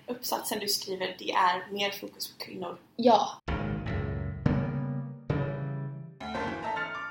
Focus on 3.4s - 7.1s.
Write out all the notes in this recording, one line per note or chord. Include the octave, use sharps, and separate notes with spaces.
G#1 C#2 A#2 D#3
C#2 F#2 A2
C#3 G3 A#3 B3
C#3 E3 G3
D2
F#1 F#2 A#3 C5 A5 G6
E3
A4 D#5 E5 A5 A#5
C6 F6 A6 C#7 F7
D6